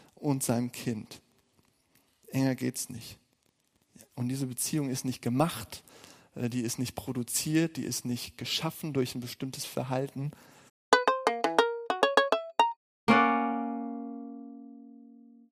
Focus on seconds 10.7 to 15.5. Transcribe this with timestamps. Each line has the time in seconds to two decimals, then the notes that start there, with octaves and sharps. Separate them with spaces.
10.93 B4
11.08 C5
11.27 A#3
11.44 E3
11.59 A#4
11.90 F#4
12.03 C#5
12.17 C#5
12.32 E5
12.59 A#5
13.08 A#3 C#4 D5 F#5